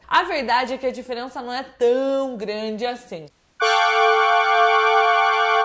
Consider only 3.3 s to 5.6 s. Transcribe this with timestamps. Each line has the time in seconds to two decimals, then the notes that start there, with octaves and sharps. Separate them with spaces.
3.60 A4 F5 G5 C#6 D6 F#6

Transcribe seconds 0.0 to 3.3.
A verdade é que a diferença não é tão grande assim.